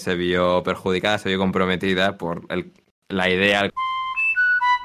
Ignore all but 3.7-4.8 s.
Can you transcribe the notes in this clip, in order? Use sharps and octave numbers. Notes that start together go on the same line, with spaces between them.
C6
E7
F#6
B5